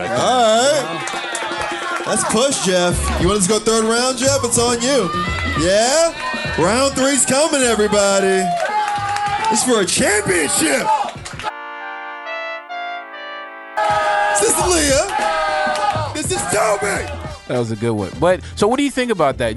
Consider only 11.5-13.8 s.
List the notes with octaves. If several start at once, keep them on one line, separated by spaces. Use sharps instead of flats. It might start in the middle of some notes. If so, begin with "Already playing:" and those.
Already playing: A#3 D4 F4
G5
E5
A3 C#4 E4 G4 F5
D5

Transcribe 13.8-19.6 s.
This is Leah. This is Toby. That was a good one. But so, what do you think about that?